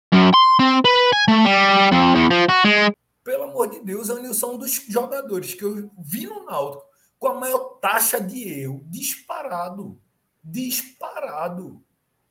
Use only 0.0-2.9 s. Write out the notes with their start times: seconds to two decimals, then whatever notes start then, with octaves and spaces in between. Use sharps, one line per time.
0.13 F#2
0.34 C6
0.59 C4
0.85 B4
1.12 G#5
1.28 A3
1.45 G3
1.92 F2
2.15 E2
2.31 F3
2.49 F#4
2.65 G#3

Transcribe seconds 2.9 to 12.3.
Pelo amor de Deus, Anilson é um dos jogadores que eu vi no Náutico com a maior taxa de erro, disparado. Disparado.